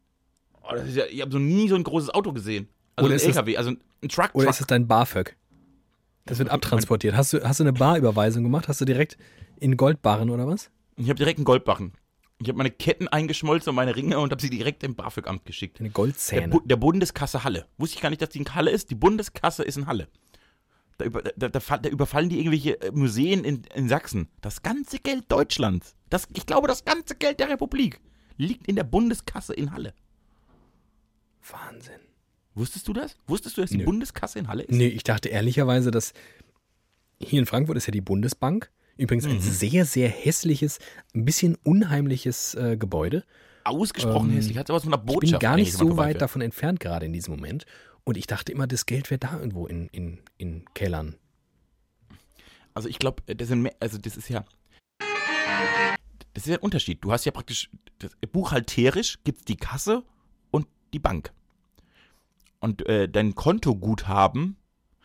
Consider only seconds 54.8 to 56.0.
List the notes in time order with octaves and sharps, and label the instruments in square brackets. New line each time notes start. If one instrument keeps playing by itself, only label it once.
[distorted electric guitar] G#4
D5
D#4
G2
A#4
G3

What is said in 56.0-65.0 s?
das ist ja ein Unterschied. Du hast ja praktisch, das, buchhalterisch gibt's die Kasse und die Bank. Und äh, dein Kontoguthaben